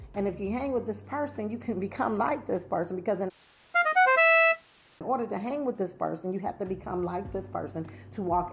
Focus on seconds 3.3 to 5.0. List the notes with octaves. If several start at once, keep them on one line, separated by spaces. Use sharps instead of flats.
F5
D#5
F#5
C5
E5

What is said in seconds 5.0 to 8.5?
order to hang with this person, you have to become like this person to walk